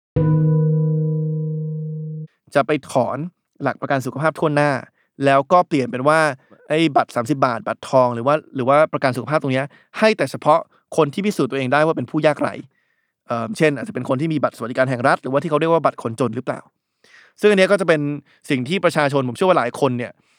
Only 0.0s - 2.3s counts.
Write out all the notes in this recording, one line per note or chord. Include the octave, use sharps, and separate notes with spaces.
D#3 B4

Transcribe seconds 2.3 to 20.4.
จะไปถอนหลักประกันสุขภาพทั่วหน้าแล้วก็เปลี่ยนเป็นว่า ไอ้บัตร 30 บาท บัตรทองหรือว่าหรือว่าประกันสุขภาพตรงนี้ ให้แต่เฉพาะคนที่พิสูจน์ตัวเองได้ว่าเป็นผู้ยากไร้เอ่อเช่น อาจจะเป็นคนที่มีบัตรสวัสดิการแห่งรัฐ หรือว่าที่เขาเรียกว่าบัตรคนจนหรือเปล่าซึ่งอันนี้ก็จะเป็นสิ่งที่ประชาชนผมเชื่อว่าหลายคนเนี่ย